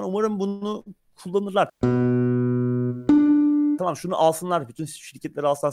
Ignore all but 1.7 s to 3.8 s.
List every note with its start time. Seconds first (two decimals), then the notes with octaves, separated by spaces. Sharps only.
1.83 B2
3.09 D4